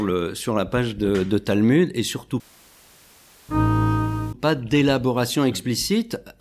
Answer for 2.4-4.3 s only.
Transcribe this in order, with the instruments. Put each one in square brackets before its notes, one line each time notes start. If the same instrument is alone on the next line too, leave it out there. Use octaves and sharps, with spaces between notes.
[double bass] A1 D#4